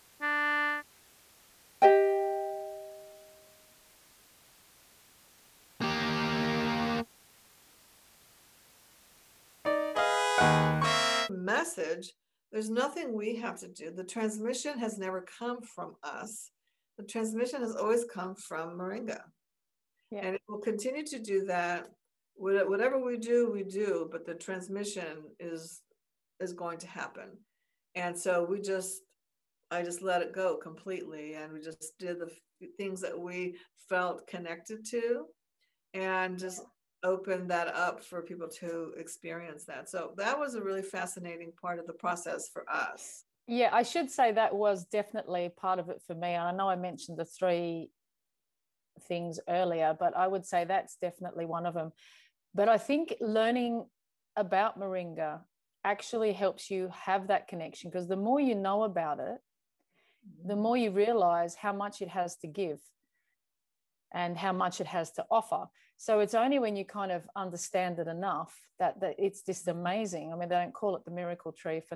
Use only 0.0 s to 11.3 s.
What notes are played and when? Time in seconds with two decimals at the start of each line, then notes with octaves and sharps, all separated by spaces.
0.22 D4
1.82 G4 D#5 G5
5.82 A#3 G4
9.65 D#4 D5
9.96 G#4 B4 D#5 F5
10.38 D#2 F#5
10.82 A#3 C4 E5 C#6